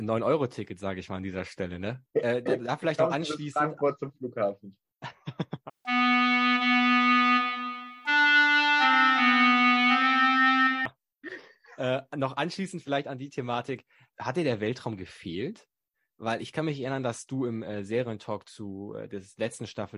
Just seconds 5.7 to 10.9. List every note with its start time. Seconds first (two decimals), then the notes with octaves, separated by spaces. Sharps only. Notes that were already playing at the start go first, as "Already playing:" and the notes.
5.87 B3
6.60 B3
8.06 D4
8.80 C4
9.16 B3
9.89 C4